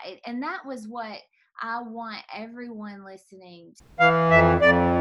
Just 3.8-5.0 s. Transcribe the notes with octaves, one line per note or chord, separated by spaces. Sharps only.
E3 F5
F2 E5
F2 D5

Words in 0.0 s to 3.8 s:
It, and that was what, I want everyone listening